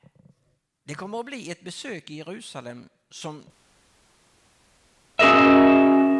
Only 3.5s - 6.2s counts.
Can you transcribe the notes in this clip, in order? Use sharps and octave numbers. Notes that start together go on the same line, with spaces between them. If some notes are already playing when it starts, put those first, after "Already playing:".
C#4 F#4 G#4 A#4 D#5 E5